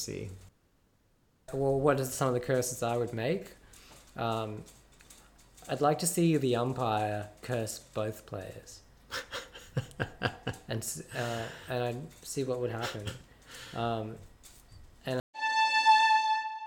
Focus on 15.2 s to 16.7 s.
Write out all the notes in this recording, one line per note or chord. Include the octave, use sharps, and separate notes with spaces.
A5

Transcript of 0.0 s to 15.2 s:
see. well, what are some of the curses I would make? Um, I'd like to see the umpire curse both players, and uh, and I'd see what would happen. Um, and